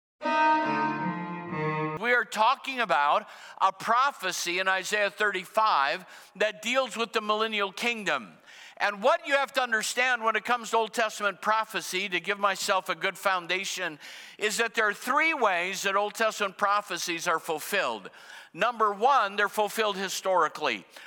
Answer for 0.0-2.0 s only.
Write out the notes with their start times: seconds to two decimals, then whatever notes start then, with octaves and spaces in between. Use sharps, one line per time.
0.21 B3 D#4 D#5 E5
0.61 D3 A3 D#4 F4
0.98 F3
1.48 D#3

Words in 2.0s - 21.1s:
We are talking about a prophecy in Isaiah 35 that deals with the millennial kingdom. And what you have to understand when it comes to Old Testament prophecy, to give myself a good foundation, is that there are three ways that Old Testament prophecies are fulfilled. Number one, they're fulfilled historically.